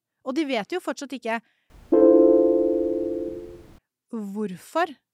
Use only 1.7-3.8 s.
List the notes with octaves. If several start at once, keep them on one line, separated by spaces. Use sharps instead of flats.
D4 E4 F4 A4 C5